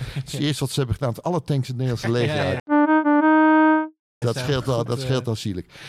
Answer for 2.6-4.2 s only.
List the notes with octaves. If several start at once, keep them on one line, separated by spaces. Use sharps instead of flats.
D4
D#4
D4
D#4